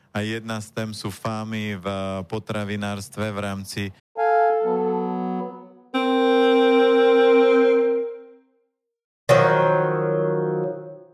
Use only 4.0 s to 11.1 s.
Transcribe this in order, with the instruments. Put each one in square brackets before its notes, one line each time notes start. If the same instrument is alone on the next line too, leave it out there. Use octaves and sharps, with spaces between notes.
[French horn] A4 [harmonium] F5 G#5
[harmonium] F#3 B3
[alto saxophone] C4 [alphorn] A#4
[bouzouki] D#3 F3 F#3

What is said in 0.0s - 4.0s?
a jedna z tém sú fámy v potravinárstve v rámci